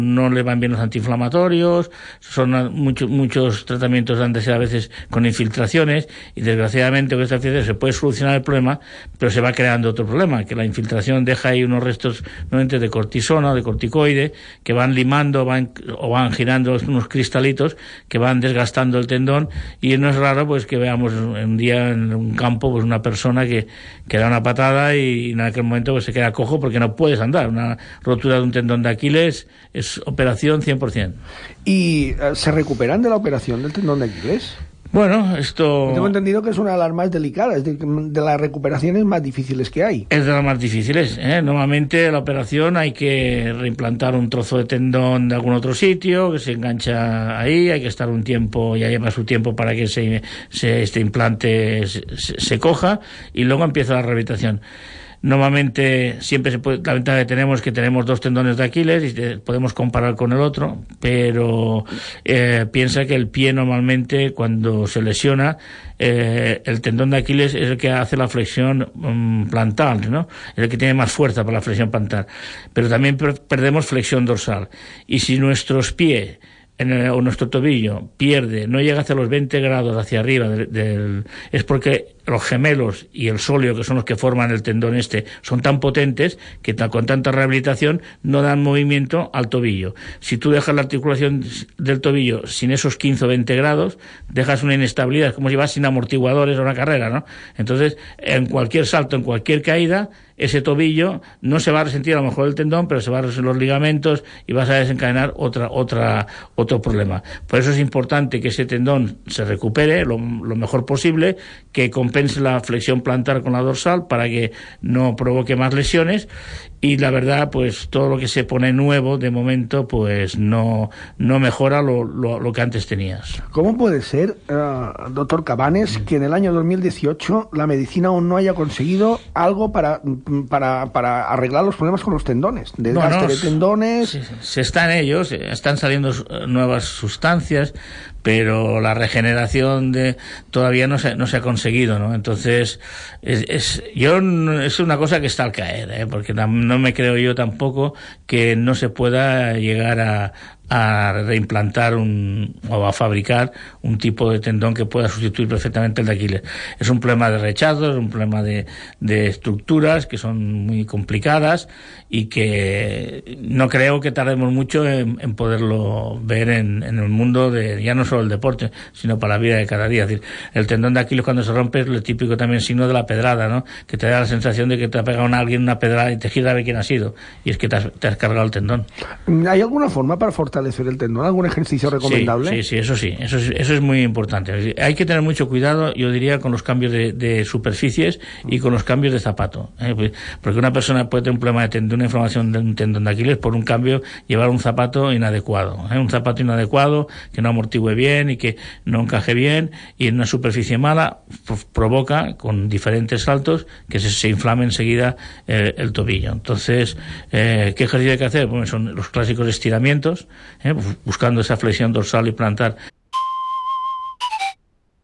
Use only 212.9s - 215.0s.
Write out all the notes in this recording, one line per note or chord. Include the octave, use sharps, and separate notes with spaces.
C6
B5
A5
G5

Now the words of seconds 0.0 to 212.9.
no le van bien los antiinflamatorios, son mucho- muchos tratamientos han de ser a veces con infiltraciones y desgraciadamente con esta infiltración se puede solucionar el problema, pero se va creando otro problema, que la infiltración deja ahí unos restos nuevamente de cortisona de corticoide que van limando van, o van girando unos cristalitos que van desgastando el tendón y no es raro pues que veamos un día en un campo pues una persona que, que da una patada y en aquel momento pues se queda cojo porque no puedes andar. Una rotura de un tendón de Aquiles es operación 100%. ¿Y eh, se recuperan de la operación del tendón de Aquiles? Bueno, esto... Tengo entendido que es una de las más delicadas, de, de las recuperaciones más difíciles que hay. Es de las más difíciles. ¿eh? Normalmente la operación hay que reimplantar un trozo de tendón de algún otro sitio que se engancha ahí, hay que estar un tiempo, ya lleva su tiempo para que se, se- este implante se, se- se coja y luego empieza la rehabilitación. Normalmente siempre se puede, la ventaja que tenemos es que tenemos dos tendones de Aquiles y podemos comparar con el otro, pero eh, piensa que el pie normalmente cuando se lesiona eh, el tendón de Aquiles es el que hace la flexión mm, plantar, ¿no? Es el que tiene más fuerza para la flexión plantar. Pero también per- perdemos flexión dorsal. Y si nuestros pies en el- o nuestro tobillo pierde, no llega hacia los 20 grados hacia arriba del, del- es porque los gemelos y el sóleo, que son los que forman el tendón este, son tan potentes que con tanta rehabilitación no dan movimiento al tobillo. Si tú dejas la articulación del tobillo sin esos 15 o 20 grados, dejas una inestabilidad, es como si vas sin amortiguadores a una carrera, ¿no? Entonces, en cualquier salto, en cualquier caída, ese tobillo no se va a resentir a lo mejor el tendón, pero se va a resentir los ligamentos y vas a desencadenar otra, otra, otro problema. Por eso es importante que ese tendón se recupere lo, mejor posible, que la flexión plantar con la dorsal para que no provoque más lesiones y la verdad, pues todo lo que se pone nuevo de momento, pues no, no mejora lo, lo, lo que antes tenías. ¿Cómo puede ser, eh, doctor Cabanes, que en el año 2018 la medicina aún no haya conseguido algo para, para, para arreglar los problemas con los tendones? Desgaste No, no, de tendones. Se, se está en ellos, eh, están saliendo eh, nuevas sustancias, pero la regeneración de todavía no se, no se ha conseguido, ¿no? Entonces, es, es, yo es una cosa que está al caer, ¿eh? porque tam- no me creo yo tampoco que no se pueda llegar a, a reimplantar un, o a fabricar un tipo de tendón que pueda sustituir perfectamente el de Aquiles. Es un problema de rechazo, es un problema de, de estructuras que son muy complicadas y que no creo que tardemos mucho en, poderlo ver en, el mundo de ya no solo el deporte, sino para la vida de cada día. El tendón de Aquiles cuando se rompe es lo típico también signo de la pedrada, ¿no? Que te da la sensación de que te ha pegado a alguien una pedrada y te gira a quién ha sido. Y es que te has, te has cargado el tendón. ¿Hay alguna forma para fortalecer fortalecer el tendón? ¿Algún ejercicio recomendable? Sí, sí, eso sí, eso es, eso es muy importante. Hay que tener mucho cuidado, yo diría, con los cambios de, de superficies y con los cambios de zapato. ¿eh? Pues, porque una persona puede tener un problema de, de una inflamación de un tendón de Aquiles por un cambio, llevar un zapato inadecuado. ¿eh? Un zapato inadecuado que no amortigüe bien y que no encaje bien y en una superficie mala pues, provoca con diferentes saltos que se, se inflame enseguida eh, el tobillo. Entonces, eh, ¿qué ejercicio hay que hacer? Bueno, son los clásicos estiramientos, eh, buscando esa flexión dorsal y plantar